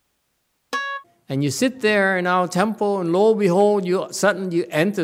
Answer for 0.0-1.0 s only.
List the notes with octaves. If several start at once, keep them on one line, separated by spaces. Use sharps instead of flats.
C#5